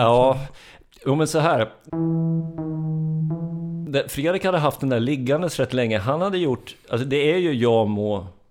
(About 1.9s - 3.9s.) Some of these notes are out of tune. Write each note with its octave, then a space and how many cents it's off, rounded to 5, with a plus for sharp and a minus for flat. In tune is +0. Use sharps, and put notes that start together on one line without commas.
E3 -10
D#3 +20
E3 +25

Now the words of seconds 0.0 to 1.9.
Ja. Jo men så här,